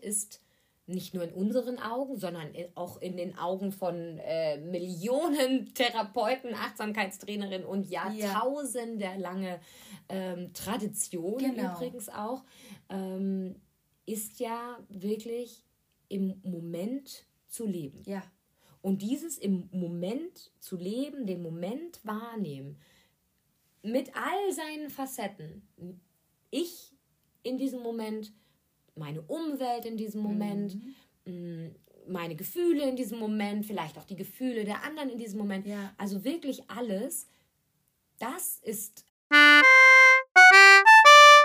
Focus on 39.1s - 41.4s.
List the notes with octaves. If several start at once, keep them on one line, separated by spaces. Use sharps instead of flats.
D4
C5
F#5
G4
A5
D5